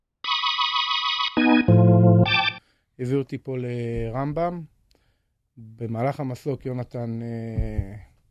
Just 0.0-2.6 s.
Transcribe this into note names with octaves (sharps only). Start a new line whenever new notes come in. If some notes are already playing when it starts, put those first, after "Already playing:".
B5 C#6 D#6
B3 D#4 G#5
A2 F3
G5 A5 D6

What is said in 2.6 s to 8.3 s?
הביאו אותי פה לרמב"ם. במהלך המסוק יונתן אה,